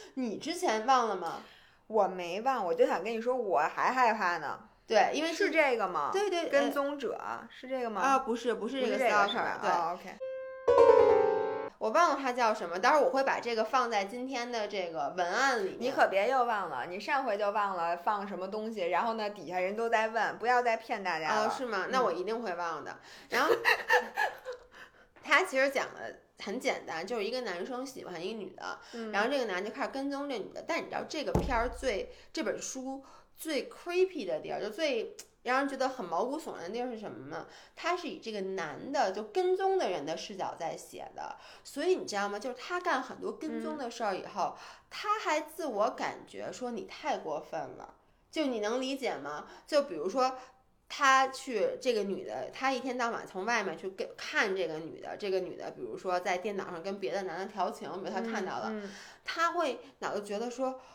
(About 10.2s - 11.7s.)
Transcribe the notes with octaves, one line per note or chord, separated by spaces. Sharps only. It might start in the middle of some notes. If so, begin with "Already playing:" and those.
Already playing: C5
B4 C#5
A#4 C5
A4 B4
G#4 A#4
G4 A4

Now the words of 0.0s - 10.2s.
你之前忘了吗？我没忘，我就想跟你说，我还害怕呢。对，因为是这个吗？对对跟呃踪者是这个吗？啊，不是不是这个对，哦，OK。